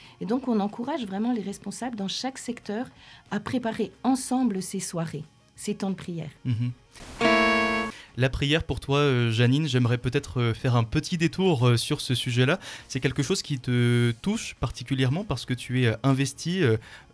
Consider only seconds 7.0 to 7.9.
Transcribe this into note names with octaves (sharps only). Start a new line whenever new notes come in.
A3 A#3 E4 C#5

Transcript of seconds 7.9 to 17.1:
La prière pour toi, euh, Janine, j'aimerais peut-être euh, faire un petit détour euh, sur ce sujet-là. C'est quelque chose qui te touche particulièrement parce que tu es investi